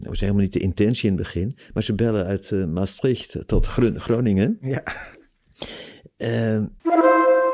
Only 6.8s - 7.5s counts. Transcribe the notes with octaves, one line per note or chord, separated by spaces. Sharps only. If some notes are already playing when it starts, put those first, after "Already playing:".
E4
F5
E4
C5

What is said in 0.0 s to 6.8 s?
Dat was helemaal niet de intentie in het begin. Maar ze bellen uit eh, Maastricht tot Gro- Groningen. ja. Eh,